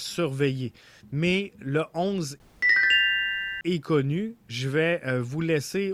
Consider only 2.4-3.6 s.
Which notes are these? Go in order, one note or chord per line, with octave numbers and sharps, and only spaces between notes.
B6
A#6
G6
A6
F7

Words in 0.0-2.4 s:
surveiller. Mais le 11